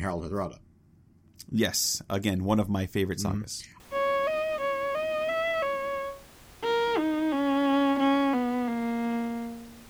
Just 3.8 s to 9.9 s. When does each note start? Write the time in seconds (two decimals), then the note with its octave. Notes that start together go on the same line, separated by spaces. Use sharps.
3.93 C#5
4.27 D#5
4.61 C#5
4.95 D#5
5.29 E5
5.63 C#5
6.64 A#4
6.98 D#4
7.32 C#4
8.00 C#4
8.33 B3
8.67 A#3